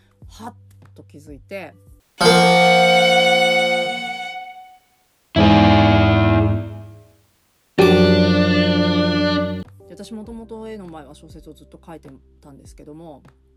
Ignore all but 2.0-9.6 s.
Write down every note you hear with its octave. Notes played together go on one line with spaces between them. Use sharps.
F3 A#3 F#5
E2 G#2 E4 G#4 D5
F#2 F3 D4 F#4 G4 D6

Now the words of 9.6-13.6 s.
私もともと絵の前は小説をずっと書いてたんですけども